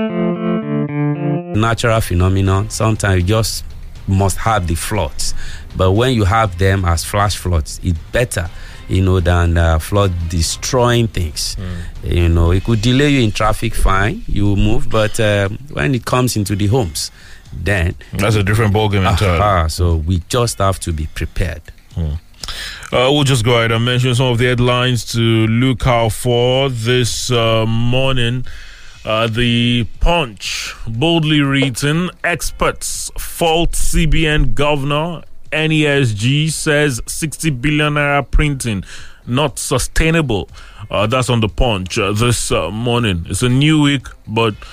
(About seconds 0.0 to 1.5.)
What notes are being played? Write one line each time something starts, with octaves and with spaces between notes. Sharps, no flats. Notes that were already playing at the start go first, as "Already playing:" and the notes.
Already playing: A3
F3
A3
D3
D3
F3